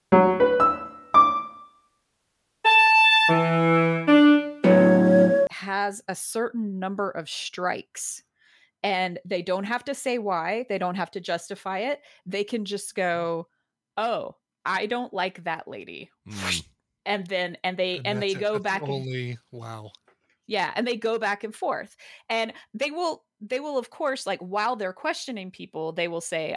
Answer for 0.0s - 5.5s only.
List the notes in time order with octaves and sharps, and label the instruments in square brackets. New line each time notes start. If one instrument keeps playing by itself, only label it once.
[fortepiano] F#3
B4
E6
D6
[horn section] A5
E3
D4
[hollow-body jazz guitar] A2 F#3 B3 [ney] C#5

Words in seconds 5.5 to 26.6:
has a certain number of strikes and they don't have to say why, they don't have to justify it. They can just go, mm. "Oh, I don't like that lady." Mm. And then and they and, they that's it. go That's back and wow. yeah, and they go back and forth. And they will they will of course like while they're questioning people, they will say,